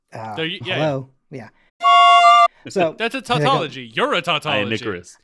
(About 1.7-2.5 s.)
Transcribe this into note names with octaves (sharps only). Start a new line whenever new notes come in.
F5 C#6
D6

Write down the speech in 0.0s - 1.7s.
Uh, They're- yeah, hello. Yeah.